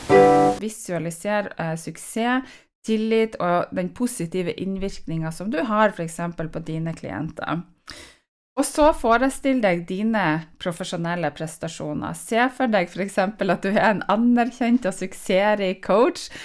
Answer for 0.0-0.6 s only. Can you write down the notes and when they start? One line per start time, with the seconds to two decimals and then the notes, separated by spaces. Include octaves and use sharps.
0.09 D3 G3 E4 G4 B4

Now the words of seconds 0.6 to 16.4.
Visualiser eh, suksess, tillit og den positive innvirkninga som du har f.eks. på dine klienter. Og så forestill deg dine profesjonelle prestasjoner. Se for deg f.eks. at du er en anerkjent og suksessrik coach.